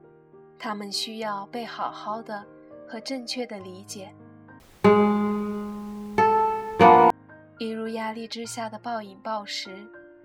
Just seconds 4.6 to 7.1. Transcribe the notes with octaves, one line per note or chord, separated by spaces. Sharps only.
G#3
A4
F3 A#3 B3 D4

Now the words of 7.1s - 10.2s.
例如压力之下的暴饮暴食，